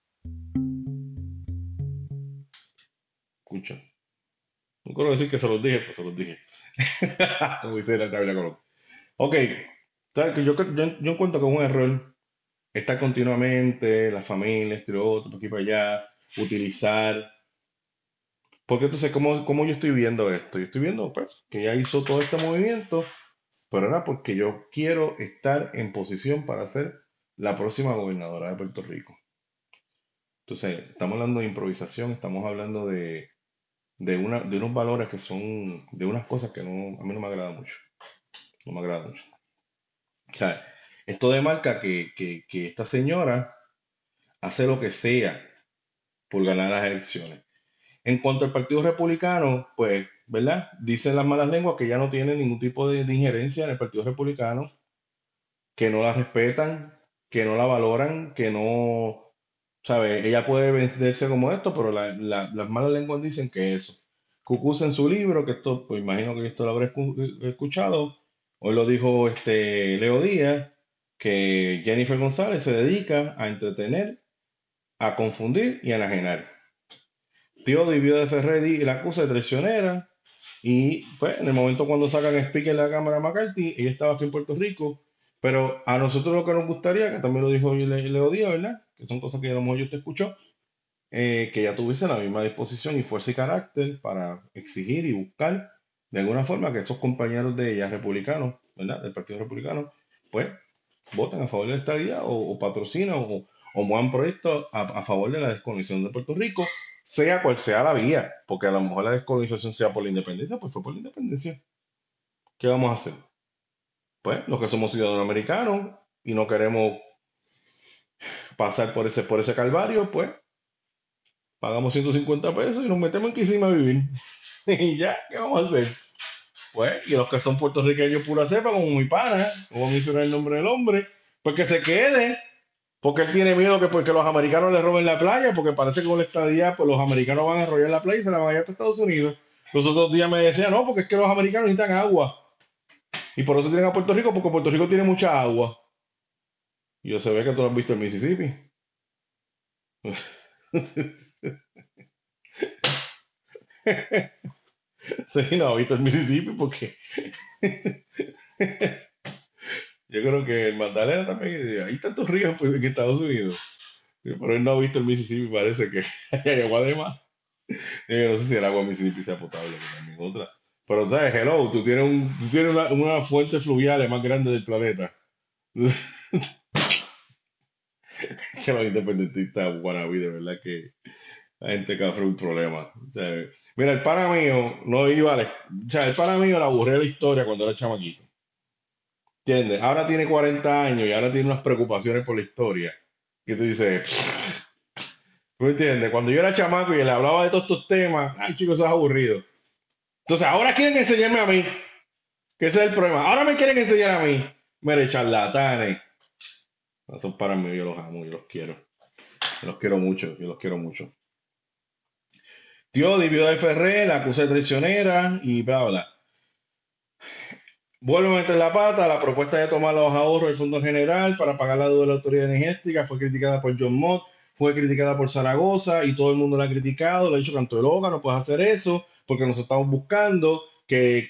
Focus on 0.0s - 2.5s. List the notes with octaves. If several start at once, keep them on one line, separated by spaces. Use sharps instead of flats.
E2
C#3 C4
C#3
F2
F2
C#3
C#3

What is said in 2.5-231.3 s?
Escucha. No quiero decir que se los dije, pues se los dije. Como dice la tabla Colón. Ok. Yo, yo, yo encuentro que es un error estar continuamente, la familia, este otro, aquí para allá, utilizar. Porque entonces, ¿cómo, ¿cómo yo estoy viendo esto? Yo estoy viendo pues, que ya hizo todo este movimiento, pero era porque yo quiero estar en posición para hacer la próxima gobernadora de Puerto Rico. Entonces, estamos hablando de improvisación, estamos hablando de, de, una, de unos valores que son, de unas cosas que no, a mí no me agrada mucho. No me agrada mucho. O sea, esto demarca que, que, que esta señora hace lo que sea por ganar las elecciones. En cuanto al Partido Republicano, pues, ¿verdad? Dicen las malas lenguas que ya no tiene ningún tipo de, de, injerencia en el Partido Republicano, que no la respetan, que no la valoran, que no, ¿sabe? Ella puede vencerse como esto, pero las malas lenguas dicen que eso. Cucuz en su libro, que esto, pues imagino que esto lo habré escuchado, hoy lo dijo este Leo Díaz, que Jennifer González se dedica a entretener, a confundir y a enajenar. Tío vivió de Ferretti y la acusa de traicionera. Y pues en el momento cuando sacan speaker en la Cámara McCarthy, ella estaba aquí en Puerto Rico Pero a nosotros lo que nos gustaría, que también lo dijo Leo Díaz, ¿verdad? Que son cosas que a lo mejor yo te escuchó, eh, que ya tuviese la misma disposición y fuerza y carácter para exigir y buscar de alguna forma que esos compañeros de ella republicanos, ¿verdad? Del Partido Republicano, pues voten a favor de la estadía o, o patrocinan o, o muevan proyectos a, favor de la descolonización de Puerto Rico, sea cual sea la vía, porque a lo mejor la descolonización sea por la independencia, pues fue por la independencia. ¿Qué vamos a hacer? Pues los que somos ciudadanos americanos y no queremos pasar por ese, por ese calvario, pues pagamos 150 pesos y nos metemos en Kissimmee a vivir. y ya, ¿qué vamos a hacer? Pues, y los que son puertorriqueños pura cepa, como mi pana, como mencionar el nombre del hombre, pues que se quede, porque él tiene miedo que porque los americanos le roben la playa, porque parece que con la estadía, pues los americanos van a arrollar la playa y se la van a llevar a Estados Unidos. Los otros días me decían, no, porque es que los americanos necesitan agua. Y por eso tienen a Puerto Rico, porque Puerto Rico tiene mucha agua. Y yo se ve que tú lo has visto en Mississippi. No, visto el Mississippi porque yo creo que el Magdalena también, hay tantos ríos pues, en Estados Unidos, pero él no ha visto el Mississippi, parece que hay agua de más. Yo no sé si el agua Mississippi sea potable, que también otra. Pero, ¿sabes? Hello, tú tienes, un, tú tienes una, una fuente fluvial más grande del planeta. que los independentistas wannabe, de verdad que la gente que un problema. Mira, el pana mío no iba a O sea, el pana mío le aburrió la historia cuando era chamaquito. ¿Entiendes? Ahora tiene 40 años y ahora tiene unas preocupaciones por la historia. Que tú dices. ¿Tú entiendes? Cuando yo era chamaco y le hablaba de todos estos temas, ay chicos, eso es aburrido. Entonces ahora quieren enseñarme a mí. Que ese es el problema. Ahora me quieren enseñar a mí. Mire, charlatanes. Son para mí, yo los amo, yo los quiero. Yo los quiero mucho, yo los quiero mucho. Tío dividió de Ferrer, la acusa de traicionera y bla, bla. Vuelve a meter la pata. La propuesta de tomar los ahorros del Fondo General para pagar la deuda de la Autoridad Energética fue criticada por John Mott, fue criticada por Zaragoza y todo el mundo la ha criticado. Le ha dicho, canto de loca, no puedes hacer eso porque nos estamos buscando que,